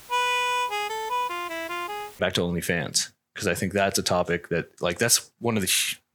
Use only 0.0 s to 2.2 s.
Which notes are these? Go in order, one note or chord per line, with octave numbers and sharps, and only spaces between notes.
B4
G#4
A4
B4
F4
E4
F4
G#4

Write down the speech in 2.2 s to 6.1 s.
back to OnlyFans because I think that's a topic that, like, that's one of the,